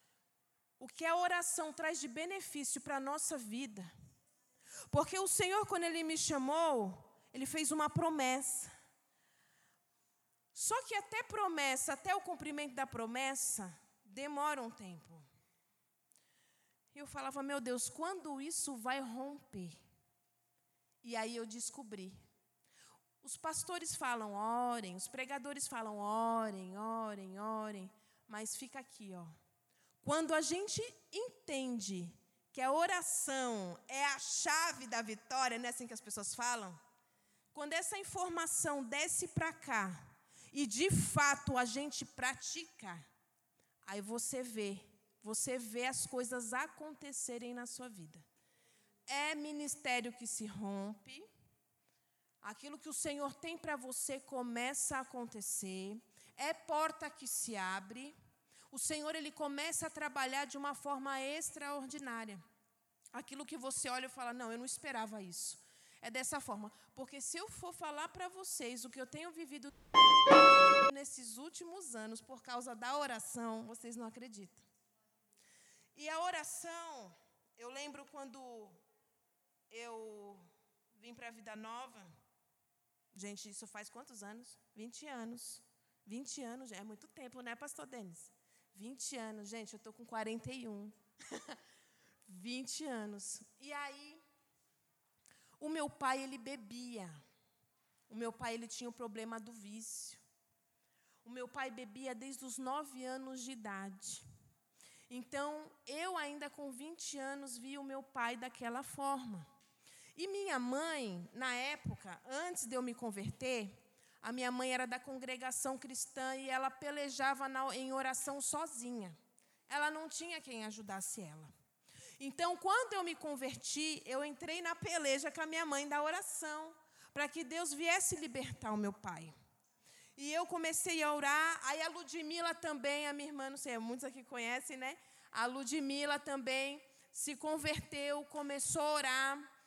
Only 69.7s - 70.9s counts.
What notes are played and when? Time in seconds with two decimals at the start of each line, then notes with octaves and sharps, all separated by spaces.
69.95 C6
70.26 C#5 E6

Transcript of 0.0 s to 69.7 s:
o que a oração traz de benefício para a nossa vida. Porque o Senhor, quando Ele me chamou, Ele fez uma promessa. Só que até promessa, até o cumprimento da promessa, demora um tempo. E eu falava, meu Deus, quando isso vai romper? E aí eu descobri. Os pastores falam, orem, os pregadores falam, orem, orem, orem, mas fica aqui, ó. Quando a gente entende que a oração é a chave da vitória, não é assim que as pessoas falam? Quando essa informação desce para cá e de fato a gente pratica, aí você vê, você vê as coisas acontecerem na sua vida. É ministério que se rompe, aquilo que o Senhor tem para você começa a acontecer, é porta que se abre o Senhor ele começa a trabalhar de uma forma extraordinária. Aquilo que você olha e fala: "Não, eu não esperava isso". É dessa forma, porque se eu for falar para vocês o que eu tenho vivido